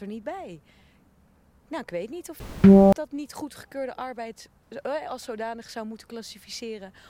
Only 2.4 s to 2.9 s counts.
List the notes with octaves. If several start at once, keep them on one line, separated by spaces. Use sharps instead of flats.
G3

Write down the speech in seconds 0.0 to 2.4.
er niet bij. Nou, ik weet niet of